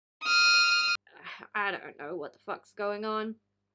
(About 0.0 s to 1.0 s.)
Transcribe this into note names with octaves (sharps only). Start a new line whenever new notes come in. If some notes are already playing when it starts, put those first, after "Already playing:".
D#6 F6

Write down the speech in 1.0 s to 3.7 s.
I don't know what the fuck's going on.